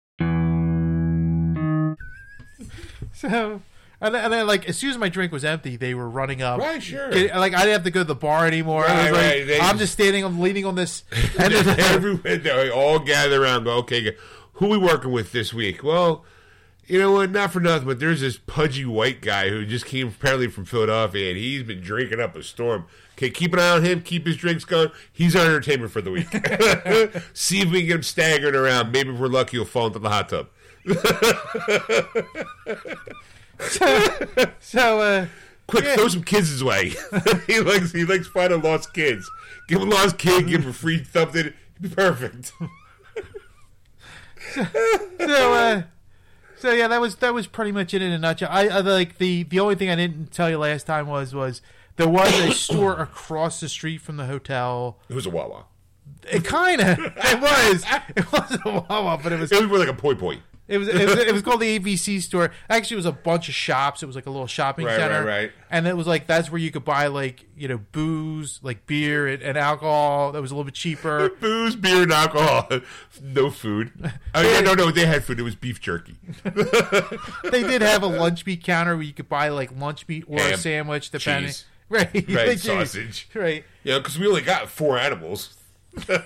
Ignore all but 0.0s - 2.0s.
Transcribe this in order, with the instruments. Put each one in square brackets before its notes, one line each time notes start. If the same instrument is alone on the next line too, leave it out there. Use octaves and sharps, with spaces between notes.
[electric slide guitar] E2 E3
D#3